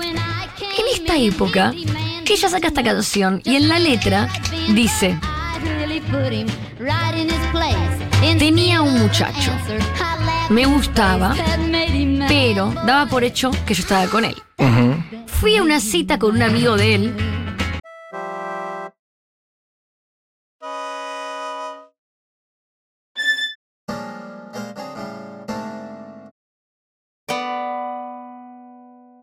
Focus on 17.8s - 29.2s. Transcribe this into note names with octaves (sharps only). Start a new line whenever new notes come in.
E5
F3 G3 G4 C5 E5
C#4 B4 D#5
A6
F3 G3 G#3 A#3 C#4 D4
G3 G#3 A#3 C5 F5
D3 F#3 C4 G#4
A2 C#3 G3
G#2 D3 A3 A#3 C4 D4
B3 D5